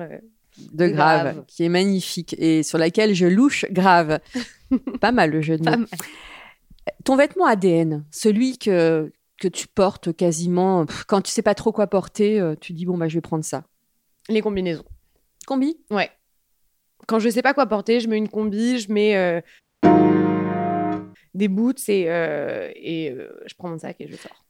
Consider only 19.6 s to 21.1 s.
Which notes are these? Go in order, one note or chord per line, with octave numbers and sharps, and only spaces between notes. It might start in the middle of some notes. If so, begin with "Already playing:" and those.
G#2 D#3 F#3 D#4 F4